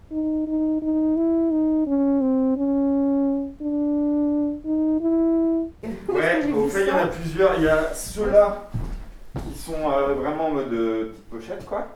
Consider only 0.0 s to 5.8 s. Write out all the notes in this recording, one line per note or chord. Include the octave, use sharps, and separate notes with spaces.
D#4
D#4
D#4
E4
D#4
C#4
C4
C#4
D4
D#4
E4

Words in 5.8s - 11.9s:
J'ai au fait, il y en a plusieurs. Il y a ceux-là qui sont euh, vraiment en mode petite pochette, quoi.